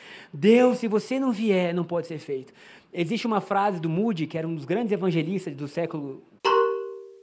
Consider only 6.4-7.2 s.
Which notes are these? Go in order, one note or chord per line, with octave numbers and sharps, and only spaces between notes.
G4 A#4 A#5 C6 C#6 F#6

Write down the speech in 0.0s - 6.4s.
Deus, se você não vier, não pode ser feito. Existe uma frase do Moody, que era um dos grandes evangelistas do século